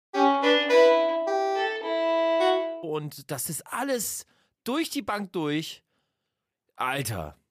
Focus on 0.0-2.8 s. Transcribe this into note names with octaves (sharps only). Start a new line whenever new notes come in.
C#4 G4
D4 B4
E4 B4
G4
A4
E4
F#4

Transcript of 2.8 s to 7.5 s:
und das ist alles durch die Bank durch. Alter,